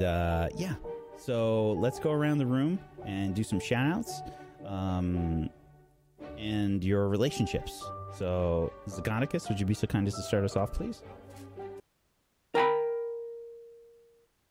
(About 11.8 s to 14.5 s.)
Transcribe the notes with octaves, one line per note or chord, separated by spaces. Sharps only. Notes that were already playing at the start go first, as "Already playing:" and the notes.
A#4 G5 G#5 B5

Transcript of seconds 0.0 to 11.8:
uh, yeah, so let's go around the room and do some shout outs um, and your relationships. So, Zagonicus, would you be so kind as to start us off, please?